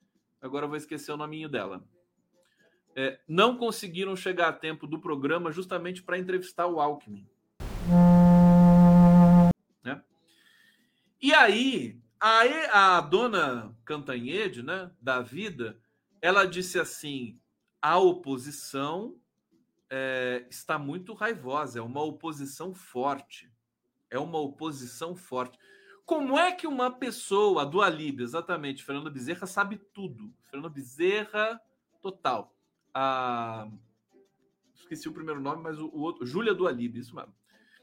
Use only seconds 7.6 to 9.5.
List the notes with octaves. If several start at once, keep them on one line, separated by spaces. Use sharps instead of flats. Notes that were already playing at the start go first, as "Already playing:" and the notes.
F3